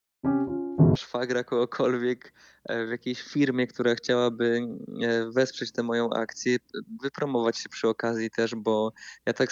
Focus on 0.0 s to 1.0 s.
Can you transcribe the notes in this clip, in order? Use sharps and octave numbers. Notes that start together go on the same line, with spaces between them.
C3 C#4 G4
C#4 F4
G1 E2 G#2 B2